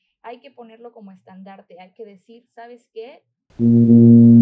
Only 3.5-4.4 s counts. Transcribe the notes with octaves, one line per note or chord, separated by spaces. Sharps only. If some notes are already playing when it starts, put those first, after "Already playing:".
A#2
A#2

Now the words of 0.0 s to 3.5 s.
hay que ponerlo como estandarte, hay que decir, ¿sabes qué?